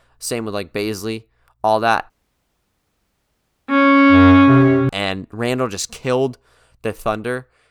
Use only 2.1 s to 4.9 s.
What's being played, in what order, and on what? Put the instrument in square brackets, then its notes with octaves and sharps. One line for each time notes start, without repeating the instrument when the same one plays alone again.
[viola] C#4
[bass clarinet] F#2
C3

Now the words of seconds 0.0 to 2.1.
Same with like Bazley, all that.